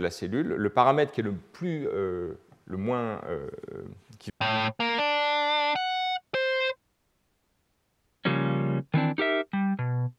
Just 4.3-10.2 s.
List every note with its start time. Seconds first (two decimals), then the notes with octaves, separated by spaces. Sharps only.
4.41 A2
4.80 A#3
4.98 D4
5.76 F#5
6.34 C5
8.25 C#3 F3 G3 A#3 C#4
8.94 D#3 E3 C4 D4
9.18 D#4 G4 A#4 E5
9.53 G3
9.79 B2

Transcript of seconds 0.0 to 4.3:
la cellule. Le paramètre moins, qui